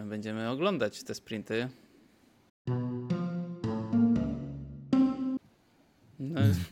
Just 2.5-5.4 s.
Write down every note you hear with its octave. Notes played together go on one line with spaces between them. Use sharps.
B2
F3
A2
A#3
C#2
C4